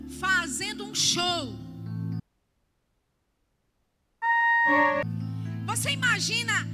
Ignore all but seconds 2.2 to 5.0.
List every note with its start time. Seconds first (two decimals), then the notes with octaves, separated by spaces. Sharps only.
4.23 A#5
4.67 D4 C#5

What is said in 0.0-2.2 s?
fazendo um show.